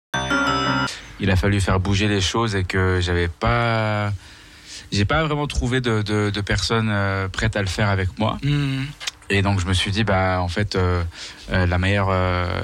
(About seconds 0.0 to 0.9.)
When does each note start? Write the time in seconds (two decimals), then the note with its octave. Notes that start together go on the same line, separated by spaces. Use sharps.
0.14 C2 G6
0.30 C3 G3 C#4 F6
0.47 C2 E6
0.64 C3 G3 C#4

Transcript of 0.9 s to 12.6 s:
il a fallu faire bouger les choses et que j'avais pas, j'ai pas vraiment trouvé de, de, de personnes euh, prêtes à le faire avec moi. Hmm. Et donc je me suis dit, bah en fait, euh, euh, la meilleure, euh,